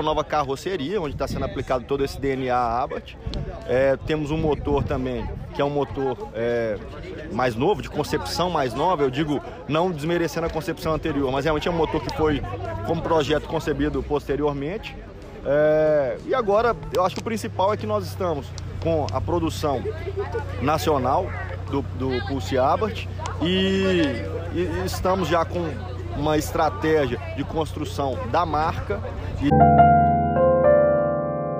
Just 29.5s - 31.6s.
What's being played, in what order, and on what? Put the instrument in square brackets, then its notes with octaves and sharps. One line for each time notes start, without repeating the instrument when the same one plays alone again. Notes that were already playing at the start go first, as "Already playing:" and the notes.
Already playing: [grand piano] E2 D3 A3 B4 G5
F5
F5
C5
D5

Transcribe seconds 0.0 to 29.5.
nova carroceria, onde está sendo aplicado todo esse DNA Abarth. É, temos um motor também, que é um motor é, mais novo, de concepção mais nova, eu digo não desmerecendo a concepção anterior, mas realmente é um motor que foi como projeto concebido posteriormente. É, e agora, eu acho que o principal é que nós estamos com a produção nacional do, do Pulse Abarth e, e estamos já com uma estratégia de construção da marca e